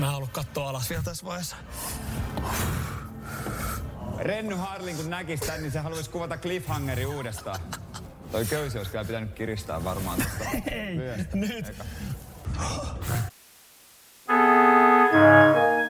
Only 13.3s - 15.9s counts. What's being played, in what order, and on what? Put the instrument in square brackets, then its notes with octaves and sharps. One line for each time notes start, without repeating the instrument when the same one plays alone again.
[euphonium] C3 [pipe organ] B3 G#4 A4
[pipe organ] G#2 C#3 G#6 [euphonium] D#4
[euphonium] A#3 [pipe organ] G#5